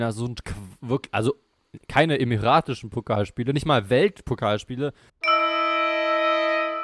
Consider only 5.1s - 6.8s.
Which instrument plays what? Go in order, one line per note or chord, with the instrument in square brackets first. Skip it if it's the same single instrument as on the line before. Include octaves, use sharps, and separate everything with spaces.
[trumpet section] E4 A4 D#5 [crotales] E6 D7